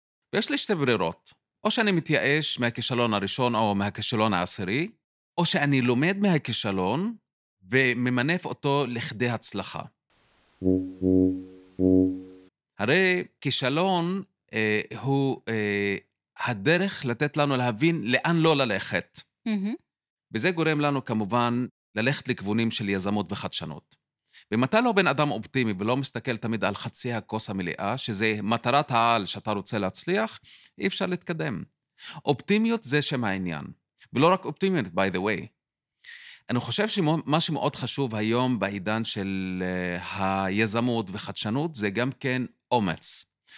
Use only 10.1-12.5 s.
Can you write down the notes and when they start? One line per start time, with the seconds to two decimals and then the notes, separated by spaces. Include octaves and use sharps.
10.63 F#2
11.02 F#2
11.79 F#2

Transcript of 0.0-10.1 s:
ויש לי שתי ברירות, או שאני מתייאש מהכישלון הראשון או מהכישלון העשירי, או שאני לומד מהכישלון וממנף אותו לכדי הצלחה.